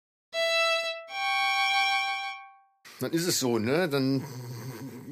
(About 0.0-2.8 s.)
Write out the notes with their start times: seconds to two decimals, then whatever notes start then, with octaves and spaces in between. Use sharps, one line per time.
0.34 E5 E6
1.11 G5 C#6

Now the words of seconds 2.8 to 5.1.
dann ist es so, ne? Dann